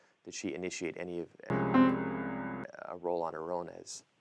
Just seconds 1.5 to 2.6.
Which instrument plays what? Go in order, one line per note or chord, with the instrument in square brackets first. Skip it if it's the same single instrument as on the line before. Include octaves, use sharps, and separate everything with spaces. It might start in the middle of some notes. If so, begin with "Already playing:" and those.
Already playing: [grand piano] C2 C3 F3 G#3 C#4
[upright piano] C4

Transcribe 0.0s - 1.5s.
did she initiate any of